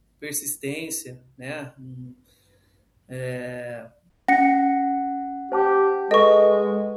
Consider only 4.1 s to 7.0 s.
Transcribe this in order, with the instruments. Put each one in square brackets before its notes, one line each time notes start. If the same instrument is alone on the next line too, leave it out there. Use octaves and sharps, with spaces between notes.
[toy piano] C#4 [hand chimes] F#5 [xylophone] A#6 C#7
[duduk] G4 [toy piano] C5 A5 D6
[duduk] G#3 [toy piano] A4 B4 [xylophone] D#5 C#6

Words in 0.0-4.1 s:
persistência, né? É,